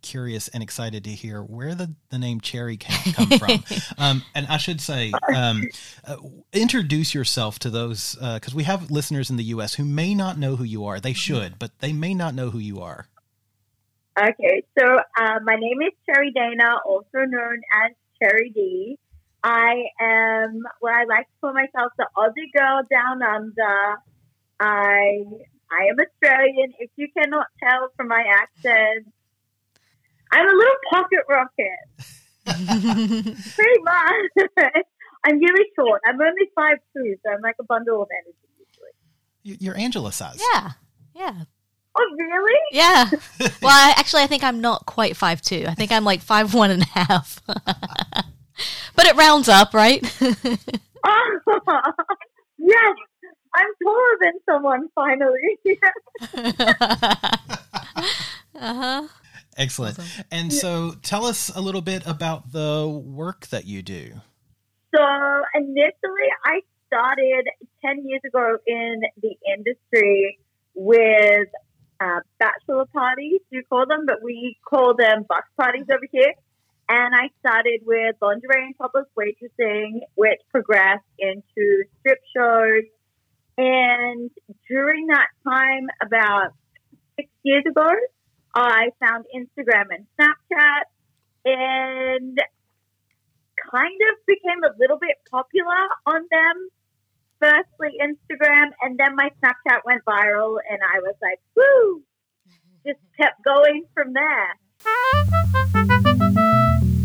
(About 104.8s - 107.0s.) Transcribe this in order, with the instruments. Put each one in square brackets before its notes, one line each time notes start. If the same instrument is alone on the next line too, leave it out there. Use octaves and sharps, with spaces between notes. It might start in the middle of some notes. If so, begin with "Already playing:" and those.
[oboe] A4
B4
C5
[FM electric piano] F#2 [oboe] D5
[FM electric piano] F#2
[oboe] E5
[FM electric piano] F#2
[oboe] C5
[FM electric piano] F#2
[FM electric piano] G3 [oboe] A4
[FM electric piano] A2 [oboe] B4
[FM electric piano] B3 [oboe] D5
[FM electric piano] G3 [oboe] E5
[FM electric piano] A3 [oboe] E5
[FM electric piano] B2
E2
F#3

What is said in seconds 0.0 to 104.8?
curious and excited to hear where the, the name Cherry came come from. um, and I should say, um, uh, introduce yourself to those because we have listeners in the U.S. who may not know who you are. They should, but they may not know who you are. Okay, so uh, my name is Cherry Dana, also known as Cherry D. I am what I like to call myself the Aussie girl down under. I I am Australian. If you cannot tell from my accent, I'm a little pocket rocket. Pretty much. I'm really short. I'm only five two, so I'm like a bundle of energy usually. You- You're Angela size. Yeah. Yeah. Oh, really? Yeah. well, I, actually, I think I'm not quite five two. I think I'm like five one and a half. but it rounds up, right? Oh, yes. I'm taller than someone finally. Excellent. And so, tell us a little bit about the work that you do. So initially, I started 10 years ago in the industry with uh, bachelor parties, you call them, but we call them bucks parties over here. And I started with lingerie and topless waitressing, which progressed into strip shows. And during that time, about six years ago, I found Instagram and Snapchat and kind of became a little bit popular on them. Firstly, Instagram, and then my Snapchat went viral, and I was like, woo! Just kept going from there.